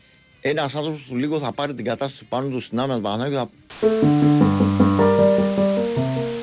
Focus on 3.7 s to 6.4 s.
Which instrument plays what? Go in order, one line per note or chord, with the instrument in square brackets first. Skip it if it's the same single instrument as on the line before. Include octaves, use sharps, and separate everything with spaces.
[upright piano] A3
D3
D3
G2
G2
G2
G3 A#4 D5
G3
G3
G3
A#3
C3
A#3